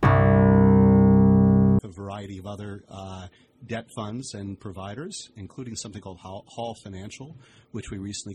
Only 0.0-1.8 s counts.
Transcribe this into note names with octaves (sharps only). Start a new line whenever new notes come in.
C2 G2